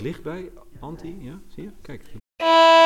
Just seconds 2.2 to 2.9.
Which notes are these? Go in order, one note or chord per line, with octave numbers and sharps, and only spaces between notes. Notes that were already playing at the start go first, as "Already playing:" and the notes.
E4